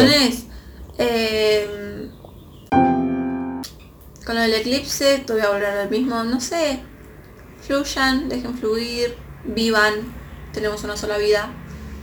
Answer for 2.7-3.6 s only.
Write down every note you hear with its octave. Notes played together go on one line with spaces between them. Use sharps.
E2 C3 F3 C4 G5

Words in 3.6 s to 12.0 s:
con lo del eclipse, te voy a volver al mismo. No sé. Fluyan, dejen fluir, vivan. Tenemos una sola vida.